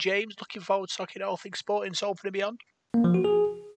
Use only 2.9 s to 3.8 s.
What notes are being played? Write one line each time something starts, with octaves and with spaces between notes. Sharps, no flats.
A#3
F3
F#4
G#4